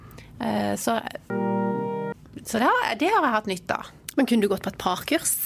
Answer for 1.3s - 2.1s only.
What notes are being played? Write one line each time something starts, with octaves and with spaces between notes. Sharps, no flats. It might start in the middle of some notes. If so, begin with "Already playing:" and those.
Already playing: A#2 G3 A#4
C3 D#3 G3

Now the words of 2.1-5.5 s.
så det, har, det har jeg hatt nytte av. Men kunne du gått på et parkurs?